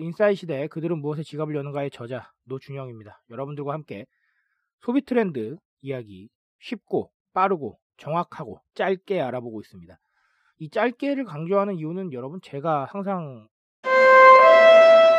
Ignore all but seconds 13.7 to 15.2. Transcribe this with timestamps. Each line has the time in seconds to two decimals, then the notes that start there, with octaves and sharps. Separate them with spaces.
13.87 C5
14.42 E5